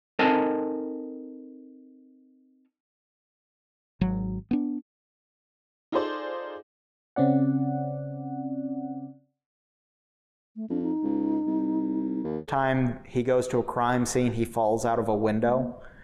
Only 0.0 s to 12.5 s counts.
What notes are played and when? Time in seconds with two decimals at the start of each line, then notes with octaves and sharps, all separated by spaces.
0.19 C4 D#4 A4 A#4 G#5 A5
4.01 G#1 F#3
4.51 B3 D4
5.92 D#4 F4 G#4 A4 C5 D5
7.16 C#3 C4 C#4 D5 F#5
10.56 A3
10.70 F2 D4
10.82 D#4
11.03 C#2
11.46 C2
12.24 D#2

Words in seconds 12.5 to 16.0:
time he goes to a crime scene, he falls out of a window.